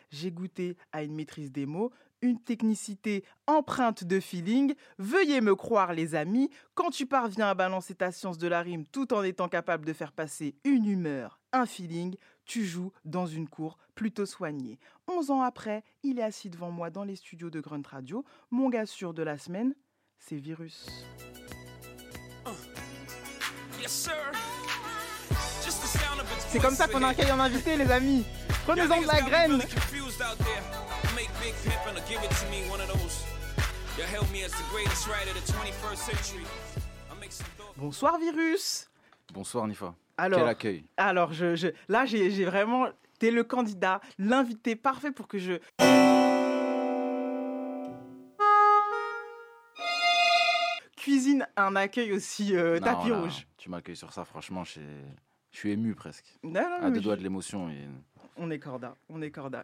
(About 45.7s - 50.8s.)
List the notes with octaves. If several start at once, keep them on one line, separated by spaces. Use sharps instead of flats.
B3 C4 D4 E4 F#4 B4
G#4
A#4
F5 D#6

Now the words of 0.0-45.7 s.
J'ai goûté à une maîtrise des mots, une technicité empreinte de feeling. Veuillez me croire, les amis, quand tu parviens à balancer ta science de la rime tout en étant capable de faire passer une humeur un feeling, tu joues dans une cour plutôt soignée. 11 ans après, il est assis devant moi dans les studios de Grunt Radio. Mon gars sûr de la semaine, c'est Virus. C'est comme ça qu'on accueille un invité, les amis. Prenez-en de la graine. Bonsoir Virus. Bonsoir Nifa. Alors, Quel accueil. Alors, je, je- là, j'ai vraiment. T'es le candidat, l'invité parfait pour que je